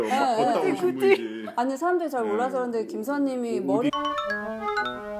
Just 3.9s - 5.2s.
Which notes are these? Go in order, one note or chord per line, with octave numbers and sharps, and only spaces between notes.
D4 C#6
C#6
D5
E6
G#3 G#6
A3
G#4
E6
B2 F#6
E6
G#3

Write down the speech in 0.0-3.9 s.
막 네, 걷다 네. 오신 분이지. 아니, 사람들이 잘 네. 몰라서 그런데 김선님이 오- 머리?